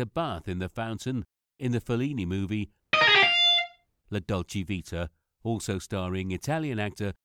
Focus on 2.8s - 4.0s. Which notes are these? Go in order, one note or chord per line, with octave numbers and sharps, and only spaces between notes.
D#5
A#4
G#4
G4
F5